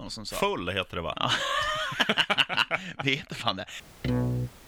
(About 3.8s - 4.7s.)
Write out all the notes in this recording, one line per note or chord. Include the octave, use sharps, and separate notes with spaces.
B1 B2